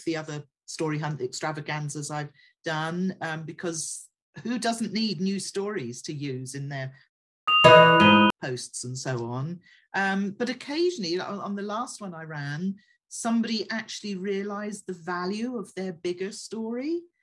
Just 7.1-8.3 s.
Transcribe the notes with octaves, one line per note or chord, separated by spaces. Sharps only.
D#6 F7
E3 D#5 B5 F#6
G#2 D#7 G7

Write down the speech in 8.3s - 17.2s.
posts and so on? Um, but occasionally, on the last one I ran, somebody actually realized the value of their bigger story.